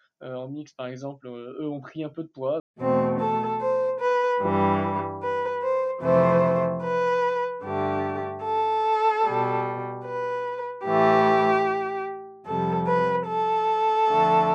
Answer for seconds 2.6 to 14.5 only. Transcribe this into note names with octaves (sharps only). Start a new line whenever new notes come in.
E2 B2 A3 C4
A4
C5
B4
G2 E3 G3
B4
C5
F2 C3 E3 A3 C5
B4
G2 D3 A3 G4
A4
B2 G3
B4
A2 E3 A3 G4
F2 C3 G3 A4
B4
A4
F2 D3 A3